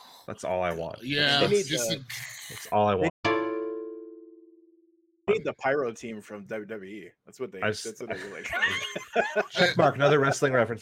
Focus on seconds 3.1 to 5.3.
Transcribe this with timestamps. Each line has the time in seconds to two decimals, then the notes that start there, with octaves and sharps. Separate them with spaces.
3.24 E4 F4 A4 C#5 D5